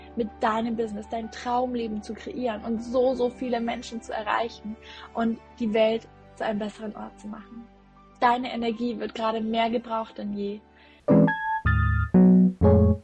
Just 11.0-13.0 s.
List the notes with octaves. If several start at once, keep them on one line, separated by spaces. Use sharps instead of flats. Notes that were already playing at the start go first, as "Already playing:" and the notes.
E3 G#3 C4 C#4 B4 D5
A5 G#6
D2 G#2 D#6 F6 A6
F#3 B3
F2 A2 G#3 A3 G#4 C#5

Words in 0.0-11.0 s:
mit deinem Business dein Traumleben zu kreieren und so, so viele Menschen zu erreichen und die Welt zu einem besseren Ort zu machen. Deine Energie wird gerade mehr gebraucht denn je.